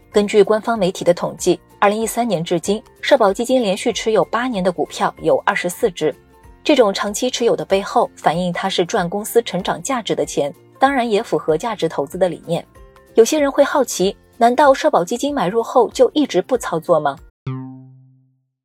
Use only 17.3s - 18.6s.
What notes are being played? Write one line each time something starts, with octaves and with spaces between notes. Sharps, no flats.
C3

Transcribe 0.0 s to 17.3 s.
根据官方媒体的统计，二零一三年至今，社保基金连续持有八年的股票有二十四只。这种长期持有的背后，反映它是赚公司成长价值的钱，当然也符合价值投资的理念。有些人会好奇，难道社保基金买入后就一直不操作吗？